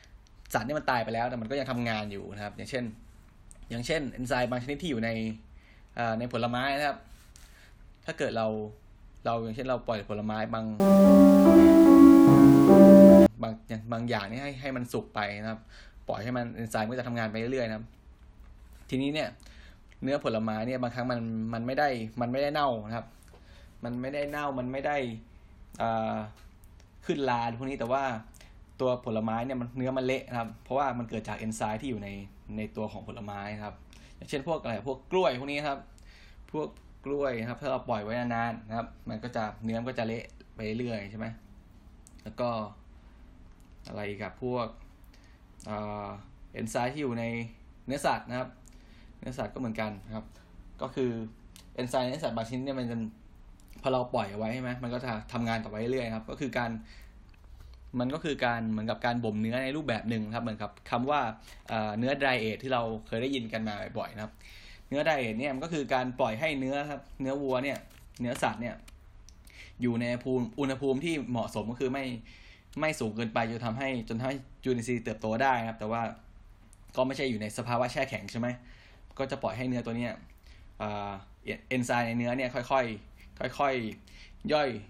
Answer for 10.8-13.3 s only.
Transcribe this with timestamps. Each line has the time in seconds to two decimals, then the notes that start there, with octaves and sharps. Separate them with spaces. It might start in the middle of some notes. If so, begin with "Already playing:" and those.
Already playing: G3 G4
11.04 C#4
11.45 E4
11.86 C#4
12.27 C#3
12.68 G3
13.09 E4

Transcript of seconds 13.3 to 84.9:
บางบางอย่างนี่ให้ให้มันสุกไปนะครับปล่อยให้มันเอนไซม์ก็จะทำงานไปเรื่อยๆนะครับทีนี้เนี่ยเนื้อผลไม้เนี่ยบางครั้งมันมันไม่ได้มันไม่ได้เน่านะครับมันไม่ได้เน่ามันไม่ได้อ่าขึ้นลาพวกนี้แต่ว่าตัวผลไม้เนี่ยมันเนื้อมันเละนะครับ เพราะว่ามันเกิดจากเอนไซม์ที่อยู่ในในตัวของผลไม้นะครับอย่างเช่นพวกอะไรพวกกล้วยพวกนี้ครับพวกกล้วยครับถ้าเราปล่อยไว้นานๆนะครับ มันก็จะเนื้อมันก็จะเละไปเรื่อยใช่ไหมแล้วก็อะไรกับพวกเอนไซม์ที่อยู่ในเนื้อสัตว์นะครับเนื้อสัตว์ก็เหมือนกันนะครับก็คือเอนไซม์ในเนื้อสัตว์บางชิ้นเนี่ยมันจะพอเราปล่อยเอาไว้ใช่ไหมมันก็จะทำงานต่อไปเรื่อยครับ ก็คือการมันก็คือการเหมือนกับการบ่มเนื้อในรูปแบบหนึ่งครับ เหมือนกับคำว่าเนื้อไดเอทที่เราเคยได้ยินกันมาบ่อยๆนะครับเนื้อไดเอทเนี่ยมันก็คือการปล่อยให้เนื้อครับเนื้อวัวเนี่ยเนื้อสัตว์เนี่ยอยู่ในภูมิอุณหภูมิที่เหมาะสมก็คือไม่ไม่สูงเกินไปจนทำให้จนทำให้จุลินทรีย์เติบโตได้ครับ แต่ว่าก็ไม่ใช่อยู่ในสภาวะแช่แข็งใช่ไหมก็จะปล่อยให้เนื้อตัวเนี้ยเอนไซม์ในเนื้อเนี่ยค่อยๆค่อยๆย่อย